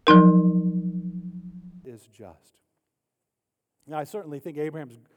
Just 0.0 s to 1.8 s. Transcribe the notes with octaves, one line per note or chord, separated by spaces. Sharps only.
F3 F#3 D#4 A#4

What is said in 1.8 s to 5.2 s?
is just? Now, I certainly think Abraham's